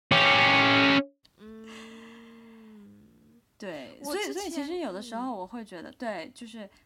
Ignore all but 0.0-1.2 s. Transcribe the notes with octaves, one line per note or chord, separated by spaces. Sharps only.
C#4 G4